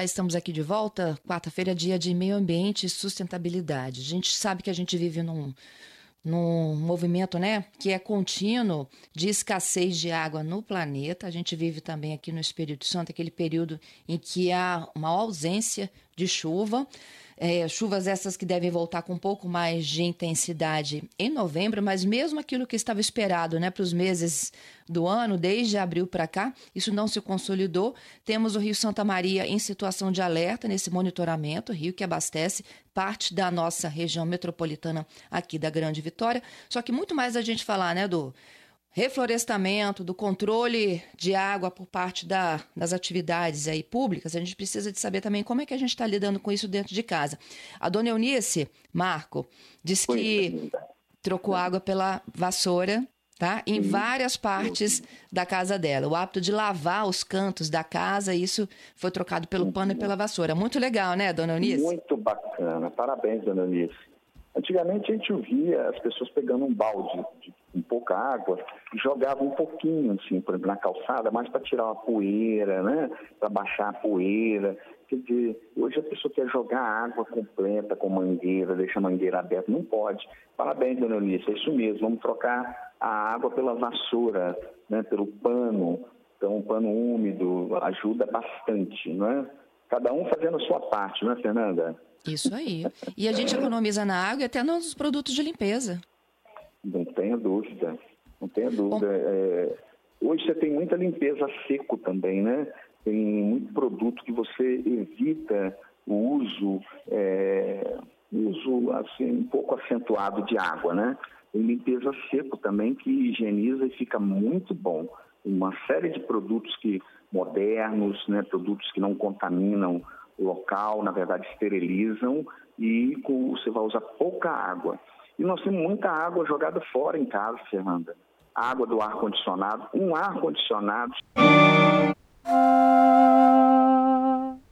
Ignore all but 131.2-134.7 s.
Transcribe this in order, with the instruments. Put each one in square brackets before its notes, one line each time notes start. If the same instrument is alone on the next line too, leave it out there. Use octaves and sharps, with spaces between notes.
[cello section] D#3 F#3 D4 [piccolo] D6
[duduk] C4 [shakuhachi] F5